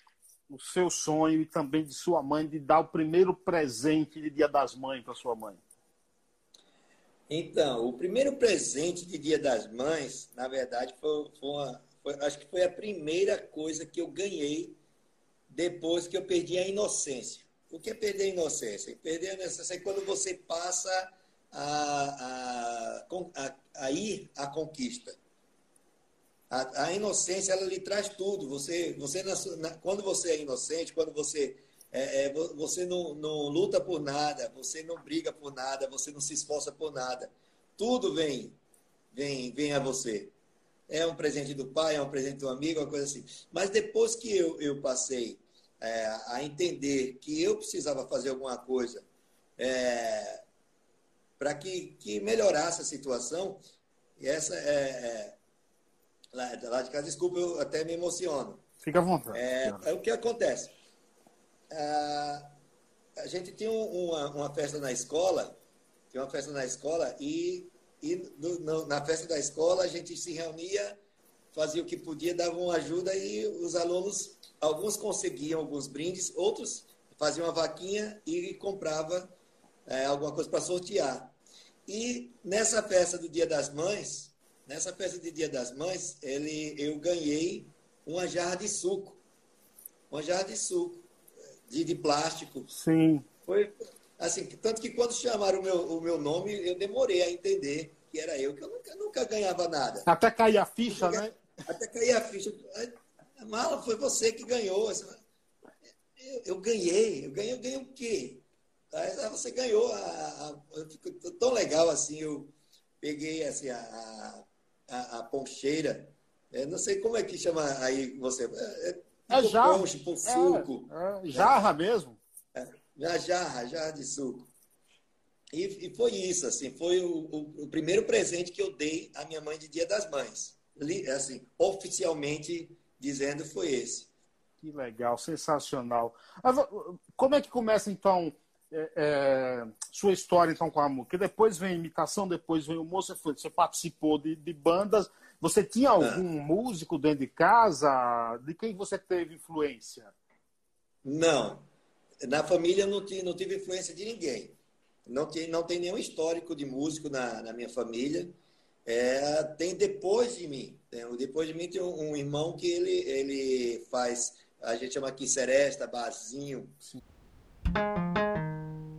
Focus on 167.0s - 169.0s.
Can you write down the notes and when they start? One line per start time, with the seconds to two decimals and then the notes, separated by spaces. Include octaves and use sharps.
167.65 F3
167.75 G#3
167.96 F3
168.15 G#3
168.35 D#3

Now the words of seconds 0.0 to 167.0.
o seu sonho e também de sua mãe de dar o primeiro presente de Dia das Mães para sua mãe? Então, o primeiro presente de Dia das Mães, na verdade, foi, foi, uma, foi acho que foi a primeira coisa que eu ganhei depois que eu perdi a inocência. O que é perder a inocência? Perder a inocência é quando você passa a, a, a, a ir à conquista. A, a, inocência, ela lhe traz tudo. Você, você na, quando você é inocente, quando você, é, é, você não, não luta por nada, você não briga por nada, você não se esforça por nada. Tudo vem, vem, vem a você é um presente do pai, é um presente do amigo, uma coisa assim. Mas depois que eu, eu passei é, a entender que eu precisava fazer alguma coisa é, para que, que melhorasse a situação, essa é, é, Lá, lá de casa, desculpa, eu até me emociono. Fica à vontade. É, é o que acontece. Ah, a gente tinha uma, uma festa na escola, tinha uma festa na escola e, e no, no, na festa da escola a gente se reunia, fazia o que podia, dava uma ajuda e os alunos, alguns conseguiam alguns brindes, outros faziam uma vaquinha e comprava é, alguma coisa para sortear. E nessa festa do Dia das Mães, nessa festa do Dia das Mães, ele, eu ganhei uma jarra de suco. Uma jarra de suco, de, de plástico. Sim. Foi assim, tanto que quando chamaram o meu, o meu nome, eu demorei a entender que era eu, que eu nunca, nunca ganhava nada. Até cair a ficha, nunca, né? Até cair a ficha. A mala foi você que ganhou. Eu, eu ganhei, eu ganhei, eu ganhei o quê? Aí você ganhou a, a, tão legal assim, eu peguei assim a, a, a poncheira, é, não sei como é que chama aí você. É, é, é jarra. Ponche, suco. É, é, jarra mesmo. É, na jarra, jarra de suco. E, e foi isso, assim, foi o, o, o, primeiro presente que eu dei à minha mãe de Dia das Mães. Assim, oficialmente dizendo foi esse. Que legal, sensacional. Como é que começa então é, é, sua história então com a música? Depois vem imitação, depois vem o moço. Você participou de, de bandas. Você tinha algum ah. músico dentro de casa? De quem você teve influência? Não. Na família não tive, não tive influência de ninguém. Não tem, não tem nenhum histórico de músico na, na minha família. É, tem depois de mim. depois de mim tem um, um, irmão que ele, ele faz, a gente chama aqui seresta, barzinho,